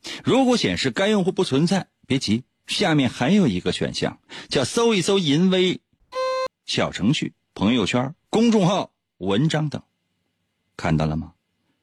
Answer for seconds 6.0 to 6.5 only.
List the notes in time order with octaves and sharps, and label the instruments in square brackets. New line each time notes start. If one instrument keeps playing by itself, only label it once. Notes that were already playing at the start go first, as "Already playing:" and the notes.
[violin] C5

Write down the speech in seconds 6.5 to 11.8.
小程序、朋友圈、公众号、文章等，看到了吗？